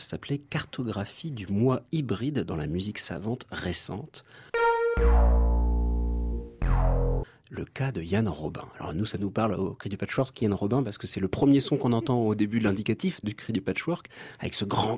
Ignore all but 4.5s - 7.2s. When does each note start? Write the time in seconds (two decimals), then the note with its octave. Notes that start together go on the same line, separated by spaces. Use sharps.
4.54 A#4
4.97 A#1
6.62 F1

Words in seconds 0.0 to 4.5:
Ça s'appelait Cartographie du moi hybride dans la musique savante récente